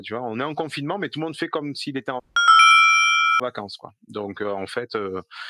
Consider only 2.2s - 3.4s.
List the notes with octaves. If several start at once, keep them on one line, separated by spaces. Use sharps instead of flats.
F6
E6
D7
D7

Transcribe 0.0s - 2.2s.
Tu vois, on est en confinement, mais tout le monde fait comme s'il était en